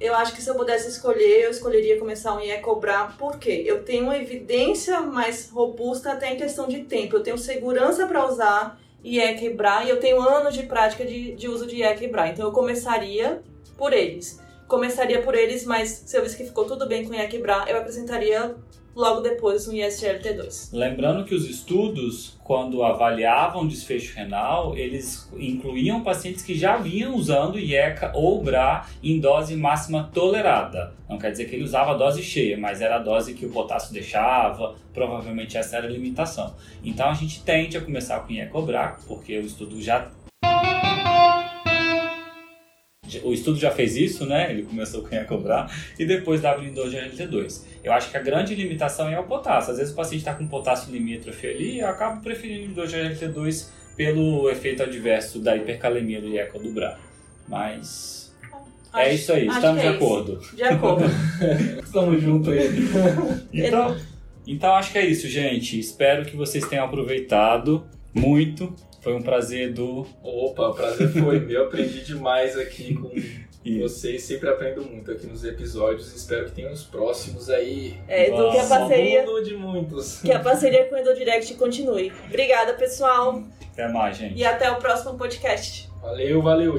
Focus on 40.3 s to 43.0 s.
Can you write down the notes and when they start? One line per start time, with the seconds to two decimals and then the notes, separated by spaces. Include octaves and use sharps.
40.43 F4
40.64 F#4
40.84 G4
41.06 F4
41.66 E4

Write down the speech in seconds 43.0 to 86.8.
o estudo já fez isso, né? Ele começou com Iecobrar e depois dava indor de GLT2. Eu acho que a grande limitação é o potássio. Às vezes o paciente está com potássio limítrofe ali e eu preferindo indor de GLT2 pelo efeito adverso da hipercalemia do Iecodubrar. Mas é acho, é isso aí, estamos de é acordo. De acordo. estamos juntos aí. Então, então acho que é isso, gente. Espero que vocês tenham aproveitado muito. Foi um prazer do. Opa, o prazer foi meu. Aprendi demais aqui com vocês. Sempre aprendo muito aqui nos episódios. Espero que tenham os próximos aí. É, então que a parceria. de muitos. Que a parceria com o Edu Direct continue. Obrigada, pessoal. Até mais, gente. E até o próximo podcast. Valeu, valeu.